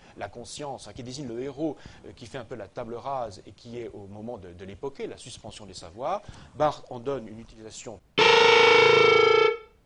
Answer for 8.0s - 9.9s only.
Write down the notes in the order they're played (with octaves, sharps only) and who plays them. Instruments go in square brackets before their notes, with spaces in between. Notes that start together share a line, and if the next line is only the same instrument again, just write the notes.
[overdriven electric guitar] A4 A#4